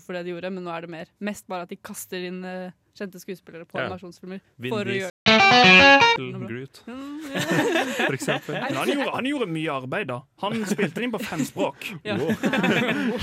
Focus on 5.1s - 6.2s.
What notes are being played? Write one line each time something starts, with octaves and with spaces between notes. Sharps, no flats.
A3
G4
B3
F#3
C#4
A#4